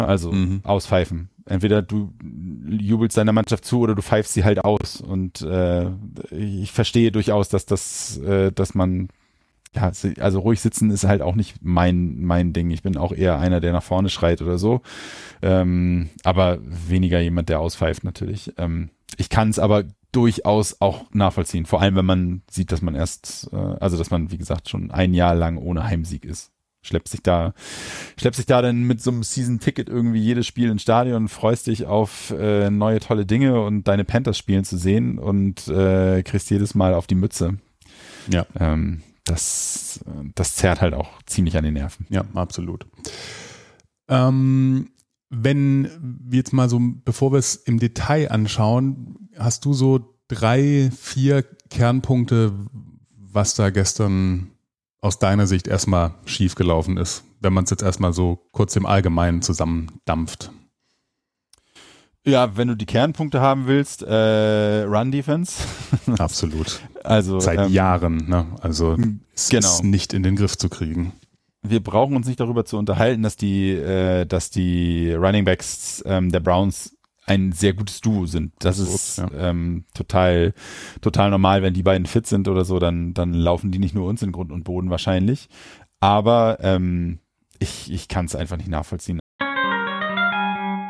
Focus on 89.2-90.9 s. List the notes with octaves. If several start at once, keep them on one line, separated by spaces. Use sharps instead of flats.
C#4 C#5
C5
G3
A#4
G3 C#5
D#5
G3
F5
G3 G#5
G3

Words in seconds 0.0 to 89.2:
Also mhm. auspfeifen. Entweder du jubelst deiner Mannschaft zu oder du pfeifst sie halt aus. Und äh, ich verstehe durchaus, dass das, äh, dass man ja, also ruhig sitzen ist halt auch nicht mein, mein Ding. Ich bin auch eher einer, der nach vorne schreit oder so. Ähm, aber weniger jemand, der auspfeift natürlich. Ähm, ich kann es aber durchaus auch nachvollziehen. Vor allem, wenn man sieht, dass man erst, äh, also dass man, wie gesagt, schon ein Jahr lang ohne Heimsieg ist. Schleppt sich da, schleppt sich da dann mit so einem Season-Ticket irgendwie jedes Spiel ins Stadion, freust dich auf äh, neue tolle Dinge und deine Panthers spielen zu sehen und äh, kriegst jedes Mal auf die Mütze. Ja. Ähm, das, das zerrt halt auch ziemlich an den Nerven. Ja, absolut. Ähm, wenn wir jetzt mal so, bevor wir es im Detail anschauen, hast du so drei, vier Kernpunkte, was da gestern aus deiner Sicht erstmal schiefgelaufen ist, wenn man es jetzt erstmal so kurz im Allgemeinen zusammendampft? Ja, wenn du die Kernpunkte haben willst, äh, Run Defense. Absolut. Also seit ähm, Jahren, ne? Also es genau. ist nicht in den Griff zu kriegen. Wir brauchen uns nicht darüber zu unterhalten, dass die, äh, dass die Running Backs ähm, der Browns ein sehr gutes Duo sind. Das Absolut, ist ja. ähm, total, total normal, wenn die beiden fit sind oder so, dann, dann laufen die nicht nur uns in Grund und Boden wahrscheinlich. Aber ähm, ich, ich kann es einfach nicht nachvollziehen.